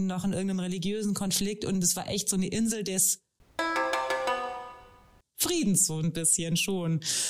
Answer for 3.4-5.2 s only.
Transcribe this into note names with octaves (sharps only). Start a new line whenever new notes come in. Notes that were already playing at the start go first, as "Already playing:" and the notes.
E4
C3
C3
C3
B3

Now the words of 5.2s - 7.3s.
Friedens so ein bisschen schon.